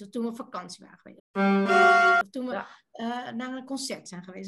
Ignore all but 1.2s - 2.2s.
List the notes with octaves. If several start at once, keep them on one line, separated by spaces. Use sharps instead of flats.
G3
F#4 F5